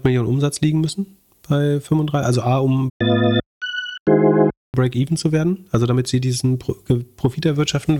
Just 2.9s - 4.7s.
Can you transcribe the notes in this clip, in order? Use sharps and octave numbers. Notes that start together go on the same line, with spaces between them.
A2 B3 F4 D#5 A6
F#6
D#3 G#3 E4 F#4 G#4 C5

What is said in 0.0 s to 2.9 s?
Millionen Umsatz liegen müssen bei 35, also A, um